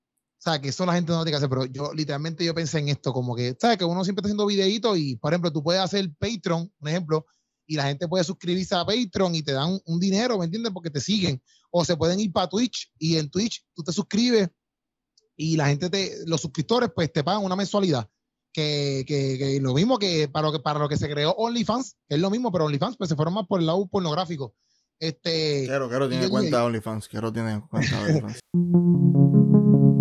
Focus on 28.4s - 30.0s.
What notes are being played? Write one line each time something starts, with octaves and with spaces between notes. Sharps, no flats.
F3
F3
C#3
C#3
G#3
G#3
C#3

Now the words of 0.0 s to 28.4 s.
o sea, que eso la gente no tiene que hacer, pero yo literalmente yo pensé en esto, como que, ¿sabes? Que uno siempre está haciendo videitos y, por ejemplo, tú puedes hacer Patreon, un ejemplo, y la gente puede suscribirse a Patreon y te dan un dinero, ¿me entiendes? Porque te siguen. O se pueden ir para Twitch y en Twitch tú te suscribes y la gente te, los suscriptores pues te pagan una mensualidad. Que, que, que lo mismo que para, lo que para lo que se creó OnlyFans, que es lo mismo, pero OnlyFans pues se fueron más por el lado pornográfico. Este, Quiero, quiero tiene cuenta de OnlyFans, quiero tiene cuenta OnlyFans.